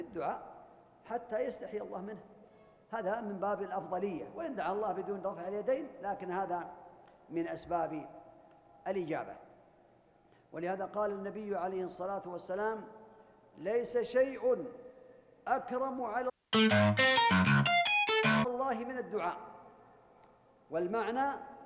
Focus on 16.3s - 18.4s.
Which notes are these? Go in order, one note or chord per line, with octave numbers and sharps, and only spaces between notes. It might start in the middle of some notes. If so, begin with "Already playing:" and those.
A3
G#2
C4
A#4
F#2
C#2
F5
G#5
A4
D2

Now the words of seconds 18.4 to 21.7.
الله من الدعاء والمعنى